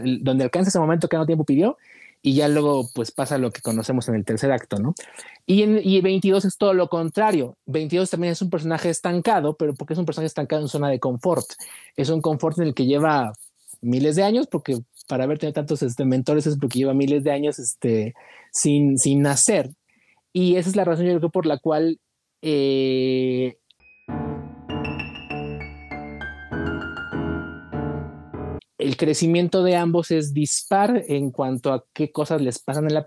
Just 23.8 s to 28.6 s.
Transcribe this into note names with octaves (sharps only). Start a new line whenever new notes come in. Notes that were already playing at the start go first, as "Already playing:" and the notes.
Already playing: D#7
F1 D#2 D3
F1 D#2 D3 F7
E7
E7
F7
D2 D3 E7
C#7
D2 D3 C7
G6
E1 D#2 C#3 E3 F#6
F6
F6
F6
E1 D#2 C#3 E3 F#6
E1 D#2 D3
E1 D3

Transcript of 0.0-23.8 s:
donde alcanza ese momento que no tiempo pidió y ya luego pues pasa lo que conocemos en el tercer acto, ¿no? Y, en, y 22 es todo lo contrario. 22 también es un personaje estancado, pero porque es un personaje estancado en zona de confort. Es un confort en el que lleva miles de años, porque para haber tenido tantos este, mentores es porque lleva miles de años este, sin, sin nacer. Y esa es la razón yo creo por la cual eh,